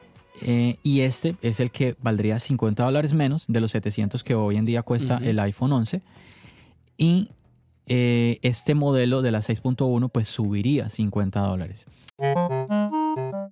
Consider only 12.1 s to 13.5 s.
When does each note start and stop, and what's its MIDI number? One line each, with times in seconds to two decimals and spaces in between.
12.21 12.34 49
12.35 12.45 53
12.49 12.62 48
12.70 12.85 56
12.92 13.16 63
13.16 13.31 48
13.32 13.44 55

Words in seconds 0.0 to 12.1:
eh, y este es el que valdría 50 dólares menos de los 700 que hoy en día cuesta uh -huh. el iPhone 11 y eh, este modelo de la 6.1 pues subiría 50 dólares.